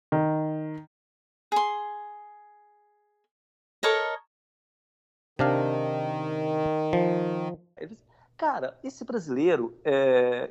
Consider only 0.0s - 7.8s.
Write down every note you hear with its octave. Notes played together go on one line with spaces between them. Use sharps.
D#3
G#4 C6
A4 A#4 C#5 D#5
C3 D#3 D4 F5
F3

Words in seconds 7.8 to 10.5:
Ele falou assim, cara, esse brasileiro, é...